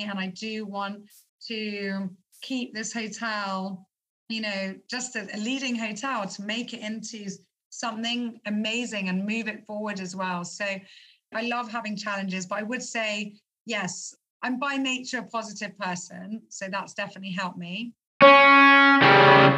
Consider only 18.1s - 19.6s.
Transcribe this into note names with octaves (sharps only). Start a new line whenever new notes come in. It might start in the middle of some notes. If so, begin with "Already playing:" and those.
C#4
C#3 G3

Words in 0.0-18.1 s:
and I do want to keep this hotel, you know, just a, a leading hotel to make it into something amazing and move it forward as well. So I love having challenges, but I would say, yes, I'm by nature a positive person, so that's definitely helped me.